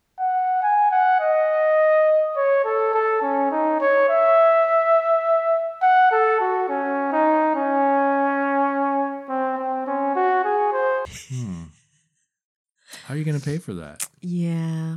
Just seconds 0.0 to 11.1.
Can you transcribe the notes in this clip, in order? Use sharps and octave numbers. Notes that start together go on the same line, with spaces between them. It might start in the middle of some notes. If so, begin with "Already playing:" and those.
F#5
G#5
F#5
D#5
C#5
A4
A4
C#4
D#4
C#5
E5
F#5
A4
F#4
C#4
D#4
C#4
C4
C4
C#4
F#4
G#4
C5